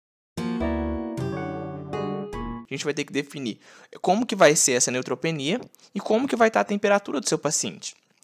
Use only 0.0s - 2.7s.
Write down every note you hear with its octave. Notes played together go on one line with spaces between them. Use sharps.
F3 A#3 F#4
D2 B3 E4 D5 A#5
F#2 C3 G4
D3 C#5 F#5
G3 G#3 F#4 G#4
E1 A#2 G#5 B5 C#6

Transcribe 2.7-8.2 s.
A gente vai ter que definir como que vai ser essa neutropenia e como que vai estar a temperatura do seu paciente,